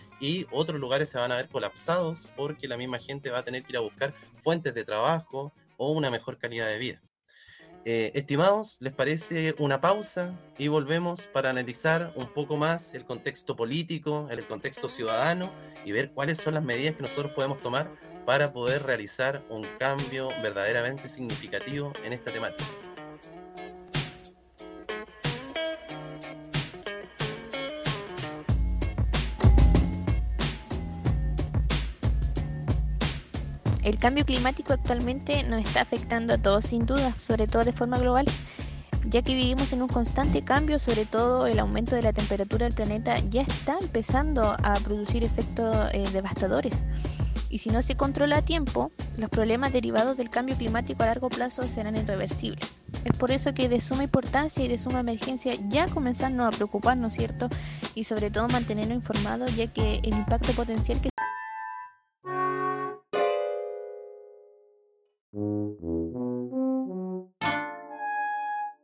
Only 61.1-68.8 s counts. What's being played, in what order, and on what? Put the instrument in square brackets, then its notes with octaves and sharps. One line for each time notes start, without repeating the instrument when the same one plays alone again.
[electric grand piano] A5 B5 G6
[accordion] C#3 F#4
[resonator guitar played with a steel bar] G#4 B4 C5 D5 F5
[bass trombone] G#2
E2
B2
C4
F#3
[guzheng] D4 F4 A4
[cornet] G#5